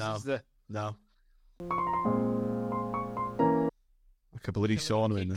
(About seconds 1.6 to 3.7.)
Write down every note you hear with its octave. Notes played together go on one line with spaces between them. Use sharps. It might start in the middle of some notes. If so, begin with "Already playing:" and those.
Already playing: F3
C#6
C6
A#5
C6
A#2 G#3 C4
C6
C#6
C6
E3 A#3 C#4 A#5